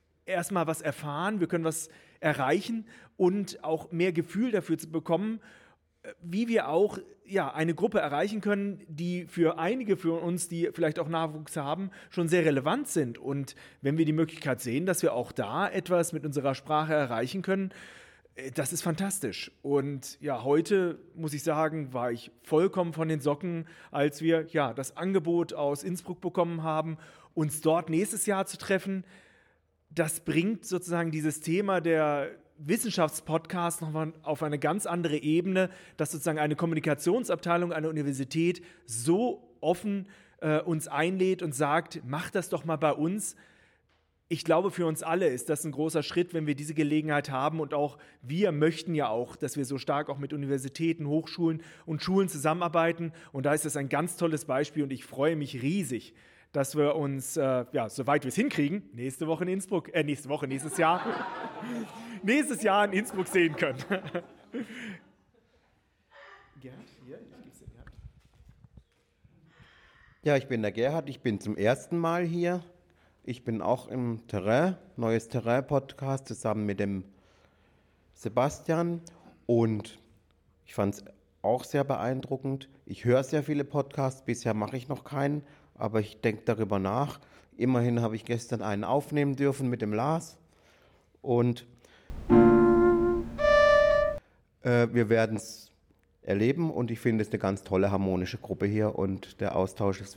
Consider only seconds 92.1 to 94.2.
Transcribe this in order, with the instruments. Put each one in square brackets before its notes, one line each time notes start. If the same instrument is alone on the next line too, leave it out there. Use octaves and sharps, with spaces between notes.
[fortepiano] D2 A#2 [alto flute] F4
[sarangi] D5 [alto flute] D#5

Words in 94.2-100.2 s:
äh, wir werden es erleben und ich finde es eine ganz tolle harmonische Gruppe hier und der Austausch ist